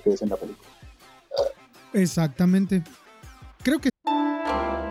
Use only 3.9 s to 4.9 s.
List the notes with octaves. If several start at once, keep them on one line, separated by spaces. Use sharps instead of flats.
D4 E4 A5
C#2 G3 A#3 C4